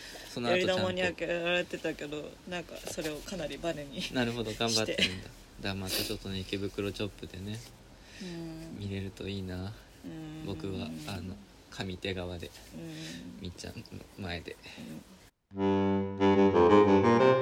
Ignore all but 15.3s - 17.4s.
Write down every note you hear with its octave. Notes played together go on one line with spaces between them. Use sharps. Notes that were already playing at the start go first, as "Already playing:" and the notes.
G2
G2
G2
F2
G#2
G2
A#2
C3